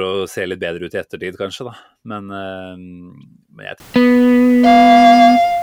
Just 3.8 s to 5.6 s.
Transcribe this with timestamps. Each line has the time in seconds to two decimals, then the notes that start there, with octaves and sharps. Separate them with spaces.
3.96 B3
4.64 F5